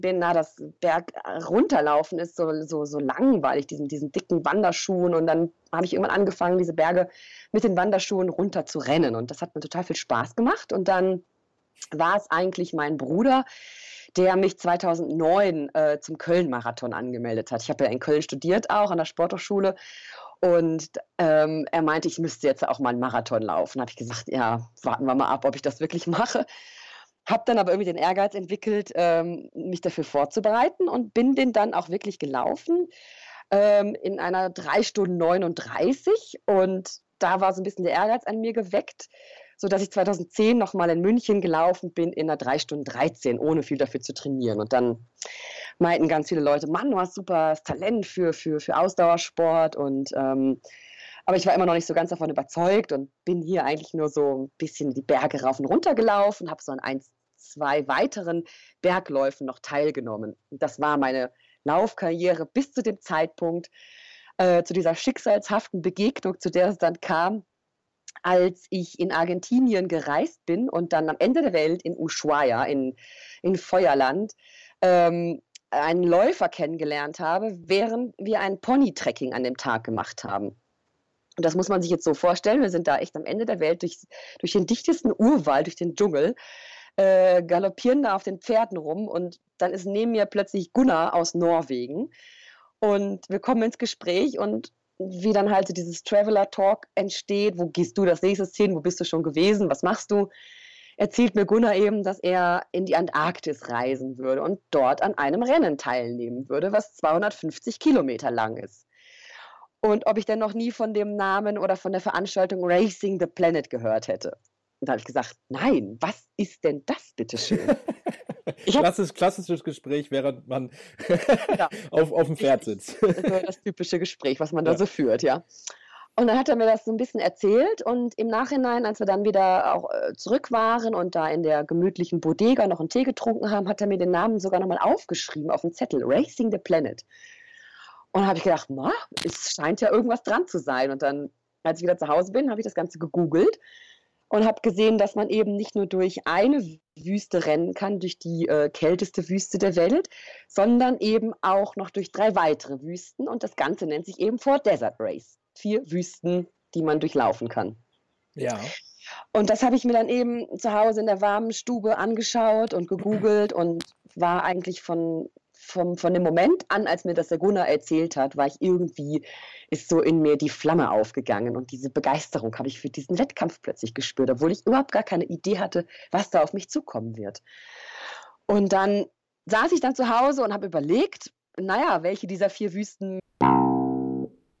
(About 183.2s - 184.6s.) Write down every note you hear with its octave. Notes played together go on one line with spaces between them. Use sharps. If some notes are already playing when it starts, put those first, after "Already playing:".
C2